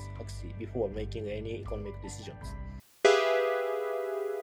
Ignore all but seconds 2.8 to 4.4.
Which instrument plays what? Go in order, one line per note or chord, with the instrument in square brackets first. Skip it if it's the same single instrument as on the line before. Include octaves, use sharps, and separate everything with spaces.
[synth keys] G4 G#4 B4 E5 F5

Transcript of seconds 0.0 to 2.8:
Axie before making any economic decisions.